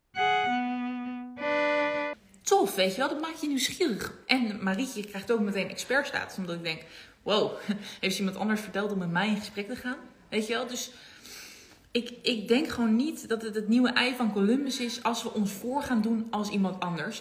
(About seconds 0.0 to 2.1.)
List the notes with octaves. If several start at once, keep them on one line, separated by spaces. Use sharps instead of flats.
G#4 F#5
B3
D4 B4